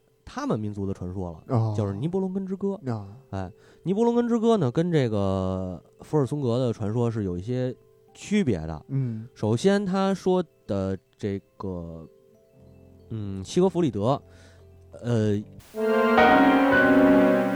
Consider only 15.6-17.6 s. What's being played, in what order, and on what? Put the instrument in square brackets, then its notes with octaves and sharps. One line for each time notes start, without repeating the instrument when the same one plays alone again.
[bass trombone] A3 [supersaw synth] A#3 C5 F6
[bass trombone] F1 [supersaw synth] G3 C4 C#4 [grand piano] A#4 D#5 F#5
[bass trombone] B2 [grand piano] F#6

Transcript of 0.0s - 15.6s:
他们民族的传说了，哦，就是尼伯龙根之歌。啊哎，尼伯龙根之歌呢，跟这个福尔松格的传说是有一些区别的。嗯首先，他说的这个，嗯，西格弗里德，呃，